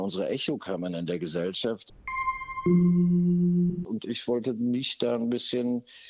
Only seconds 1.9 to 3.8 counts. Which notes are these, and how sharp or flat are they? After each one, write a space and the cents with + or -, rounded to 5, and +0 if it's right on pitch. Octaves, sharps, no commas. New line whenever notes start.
C6 +10
F3 +15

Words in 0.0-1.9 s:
unsere Echokammern in der Gesellschaft.